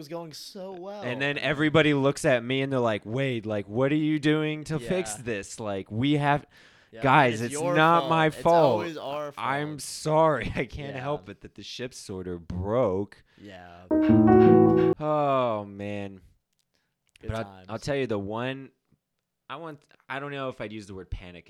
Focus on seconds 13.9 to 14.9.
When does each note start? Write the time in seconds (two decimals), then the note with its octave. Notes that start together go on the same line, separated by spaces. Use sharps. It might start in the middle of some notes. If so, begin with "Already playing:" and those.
13.91 D#4
14.09 A2
14.27 F#4
14.46 E3
14.66 F#4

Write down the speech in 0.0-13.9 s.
was going so well. And then everybody looks at me and they're like, Wade, like, what are you doing to fix this? Like, we have, Yeah, guys, it's your not fault. my It's fault. always our fault. I'm sorry. I can't Yeah. help it that the ship sorter broke. Yeah.